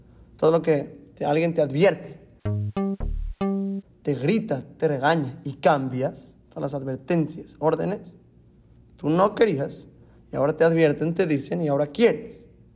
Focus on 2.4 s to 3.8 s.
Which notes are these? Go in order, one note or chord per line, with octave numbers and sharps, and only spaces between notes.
G#2
G3
D1
G3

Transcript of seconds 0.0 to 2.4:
todo lo que alguien te advierte,